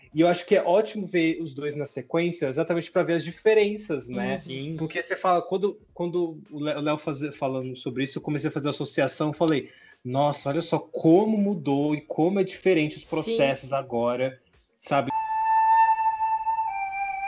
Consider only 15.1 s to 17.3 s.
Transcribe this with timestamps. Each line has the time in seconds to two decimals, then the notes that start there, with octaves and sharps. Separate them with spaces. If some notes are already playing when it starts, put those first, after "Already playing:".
Already playing: A5
16.67 G5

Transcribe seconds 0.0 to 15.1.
E eu acho que é ótimo ver os dois na sequência, exatamente para ver as diferenças, né? Sim. Porque você fala, quando, quando o Léo falando sobre isso, eu comecei a fazer associação, eu falei, nossa, olha só como mudou e como é diferente os Sim. processos agora, sabe?